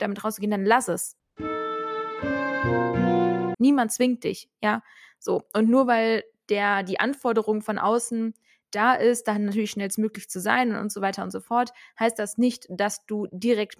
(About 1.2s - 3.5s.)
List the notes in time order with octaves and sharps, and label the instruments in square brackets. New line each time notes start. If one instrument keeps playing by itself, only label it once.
[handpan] D#4 [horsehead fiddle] A4
[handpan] C#4 D5 [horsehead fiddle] C5
[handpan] B2 F4 A#4
[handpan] B2 F#3 B3 [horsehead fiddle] F4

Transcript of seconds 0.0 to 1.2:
damit rauszugehen, dann lass es.